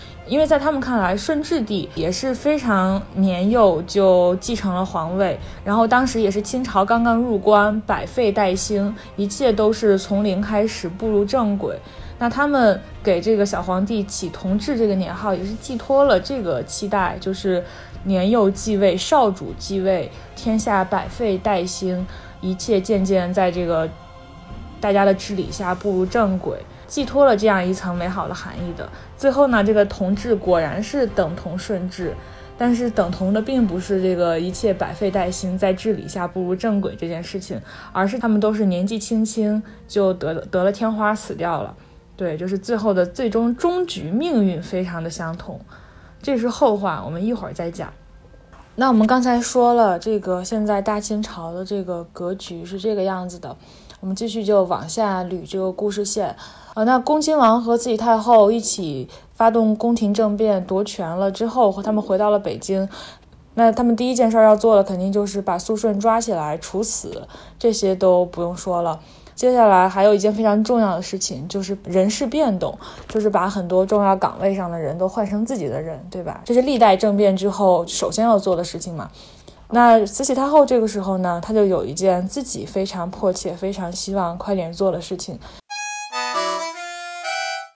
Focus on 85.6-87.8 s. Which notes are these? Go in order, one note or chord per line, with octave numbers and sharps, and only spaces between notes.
G#5
B3 D#5 A5
F#3 E4 D5
E4
F4
E5 F#5 G5